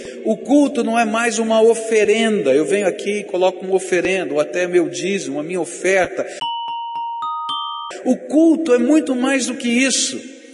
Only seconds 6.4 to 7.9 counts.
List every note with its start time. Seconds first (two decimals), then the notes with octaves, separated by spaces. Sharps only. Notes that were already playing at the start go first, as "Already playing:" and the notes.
6.41 A#5 F#7
6.68 A#5
6.96 A#5
7.22 D#6
7.49 D6 G7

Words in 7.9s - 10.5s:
O culto é muito mais do que isso.